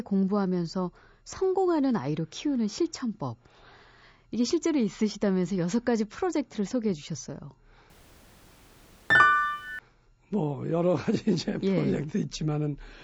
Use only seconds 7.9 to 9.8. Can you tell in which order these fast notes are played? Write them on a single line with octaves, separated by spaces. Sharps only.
A6 F#6 D6